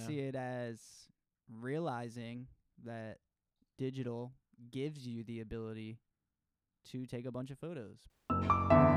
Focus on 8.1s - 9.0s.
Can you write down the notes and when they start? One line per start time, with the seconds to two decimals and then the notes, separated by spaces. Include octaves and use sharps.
8.30 F#1 E6
8.50 D6
8.70 E2 D3 E5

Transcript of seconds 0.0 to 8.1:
see it as realizing that digital gives you the ability to take a bunch of photos.